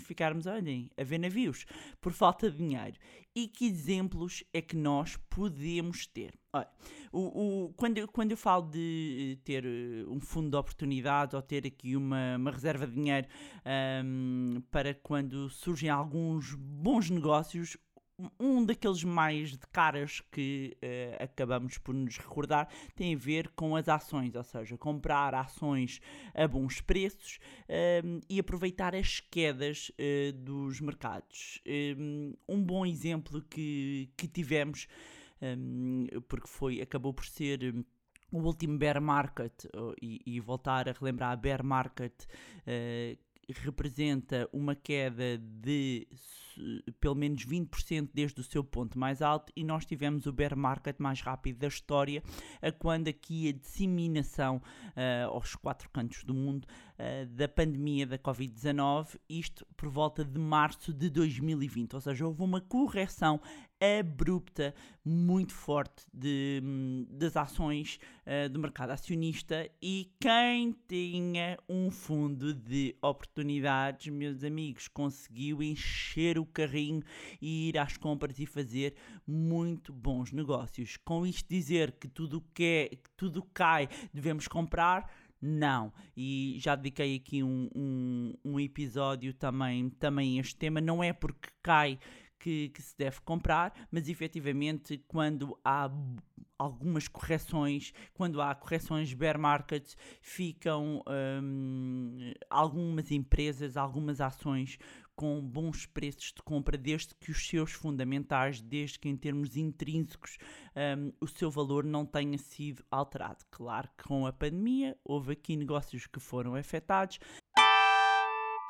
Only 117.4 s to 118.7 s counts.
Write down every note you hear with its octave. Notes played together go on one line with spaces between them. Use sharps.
A4 G5 B5 D6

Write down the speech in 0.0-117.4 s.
ficarmos, olhem, a ver navios, por falta de dinheiro. E que exemplos é que nós podemos ter? Olha, o, o, quando, eu, quando eu falo de ter uh, um fundo de oportunidade ou ter aqui uma, uma reserva de dinheiro um, para quando surgem alguns bons negócios, um daqueles mais de caras que uh, acabamos por nos recordar tem a ver com as ações, ou seja, comprar ações a bons preços uh, e aproveitar as quedas uh, dos mercados. Ehm, um bom exemplo que, que tivemos, um, porque foi, acabou por ser o último bear market, e, e, voltar a relembrar a bear market uh, representa uma queda de pelo menos 20% desde o seu ponto mais alto e nós tivemos o bear market mais rápido da história, a quando aqui a disseminação uh, aos quatro cantos do mundo uh, da pandemia da Covid-19, isto por volta de março de 2020, ou seja, houve uma correção abrupta, muito forte de, das ações uh, do mercado acionista e quem tinha um fundo de oportunidades, meus amigos, conseguiu encher o carrinho e ir às compras e fazer muito bons negócios. Com isto dizer que tudo que é, que tudo cai, devemos comprar, não. E já dediquei aqui um, um, um, episódio também, também a este tema. Não é porque cai que, que se deve comprar, mas efetivamente quando há algumas correções, quando há correções bear markets, ficam um, algumas empresas, algumas ações com bons preços de compra, desde que os seus fundamentais, desde que em termos intrínsecos um, o seu valor não tenha sido alterado. Claro que com a pandemia houve aqui negócios que foram afetados,